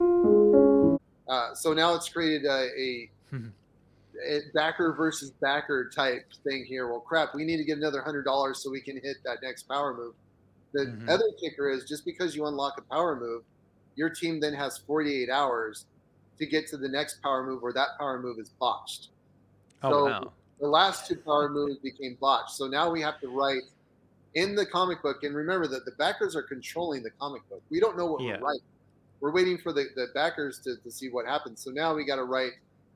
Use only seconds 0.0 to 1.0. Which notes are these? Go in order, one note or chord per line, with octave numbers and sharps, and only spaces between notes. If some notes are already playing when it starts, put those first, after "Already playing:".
Already playing: F4
G#3
C#4
E3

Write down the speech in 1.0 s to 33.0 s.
Uh, so now it's created a, a, a backer versus backer type thing here. Well, crap, we need to get another hundred dollars so we can hit that next power move. The Mhm. other kicker is just because you unlock a power move, your team then has 48 hours to get to the next power move where that power move is botched. Oh So- wow! The last two power moves became botched. So now we have to write in the comic book. And remember that the backers are controlling the comic book. We don't know what Yeah. we're writing. We're waiting for the, the backers to, to see what happens. So now we got to write